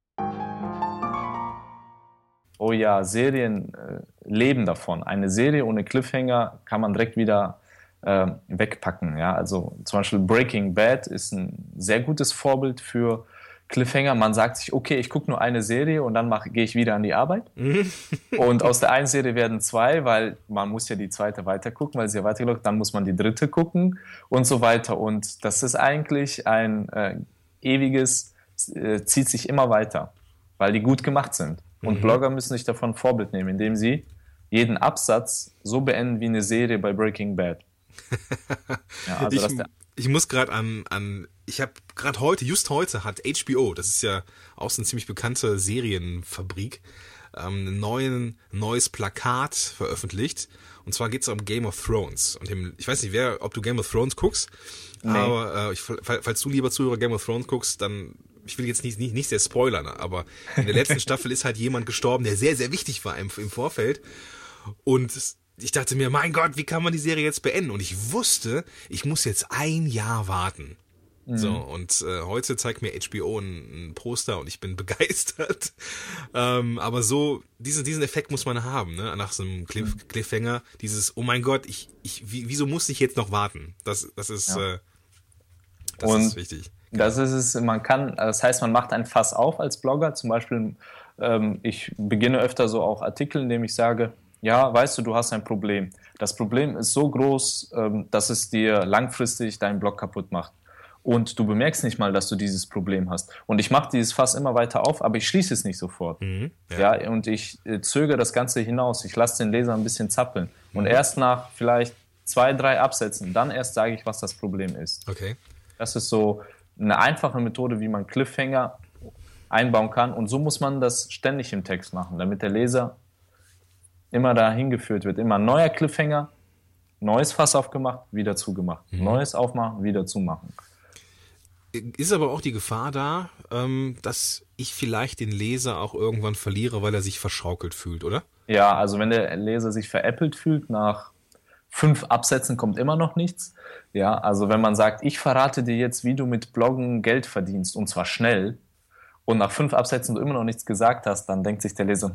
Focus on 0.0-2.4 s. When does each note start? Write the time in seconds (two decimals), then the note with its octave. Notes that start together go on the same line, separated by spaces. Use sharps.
0.18 G#2 D#3 F#3 G5
0.40 G#5
0.61 G#2 F3
0.82 A5
1.02 A#2 F3 D6
1.14 C#6
1.24 B5
1.34 A#5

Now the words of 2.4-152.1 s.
Oh ja, Serien äh, leben davon. Eine Serie ohne Cliffhanger kann man direkt wieder äh, wegpacken. Ja, also zum Beispiel Breaking Bad ist ein sehr gutes Vorbild für Cliffhanger. Man sagt sich, okay, ich gucke nur eine Serie und dann gehe ich wieder an die Arbeit. und aus der einen Serie werden zwei, weil man muss ja die zweite weitergucken, weil sie ja weiterläuft. Dann muss man die dritte gucken und so weiter. Und das ist eigentlich ein äh, ewiges, äh, zieht sich immer weiter, weil die gut gemacht sind. Und Blogger müssen sich davon Vorbild nehmen, indem sie jeden Absatz so beenden wie eine Serie bei Breaking Bad. Ja, also ich, der, ich muss gerade an, an, ich habe gerade heute, just heute hat HBO, das ist ja auch so eine ziemlich bekannte Serienfabrik, ähm, ein neuen, neues Plakat veröffentlicht. Und zwar geht es um Game of Thrones. Und dem, ich weiß nicht, wer, ob du Game of Thrones guckst, Nee. aber äh, ich, fall- falls du lieber Zuhörer Game of Thrones guckst, dann ich will jetzt nicht, nicht, nicht sehr spoilern, aber in der letzten Staffel ist halt jemand gestorben, der sehr, sehr wichtig war im, im Vorfeld. Und ich dachte mir, mein Gott, wie kann man die Serie jetzt beenden? Und ich wusste, ich muss jetzt ein Jahr warten. So, und äh, heute zeigt mir HBO ein, ein Poster und ich bin begeistert. ähm, aber so, diesen, diesen Effekt muss man haben, ne? Nach so einem Cliff, mhm. Cliffhanger, dieses, oh mein Gott, ich, ich, wieso muss ich jetzt noch warten? Das, das ist, ja. äh, das und ist wichtig. Das ist es, man kann, das heißt, man macht ein Fass auf als Blogger. Zum Beispiel, ähm, ich beginne öfter so auch Artikel, indem ich sage, ja, weißt du, du hast ein Problem. Das Problem ist so groß, ähm, dass es dir langfristig deinen Blog kaputt macht und du bemerkst nicht mal, dass du dieses Problem hast. Und ich mache dieses Fass immer weiter auf, aber ich schließe es nicht sofort. Mhm, ja. ja. und ich äh, zögere das Ganze hinaus. Ich lasse den Leser ein bisschen zappeln. Mhm. Und erst nach vielleicht zwei, drei Absätzen, dann erst sage ich, was das Problem ist. Okay. Das ist so eine einfache Methode, wie man Cliffhanger einbauen kann. Und so muss man das ständig im Text machen, damit der Leser immer dahin geführt wird. Immer neuer Cliffhanger, neues Fass aufgemacht, wieder zugemacht. Mhm. Neues aufmachen, wieder zumachen ist aber auch die Gefahr da, ähm, dass ich vielleicht den Leser auch irgendwann verliere, weil er sich verschaukelt fühlt, oder? Ja, also wenn der Leser sich veräppelt fühlt, nach fünf Absätzen kommt immer noch nichts. Ja, also wenn man sagt, ich verrate dir jetzt, wie du mit Bloggen Geld verdienst, und zwar schnell, und nach fünf Absätzen du immer noch nichts gesagt hast, dann denkt sich der Leser,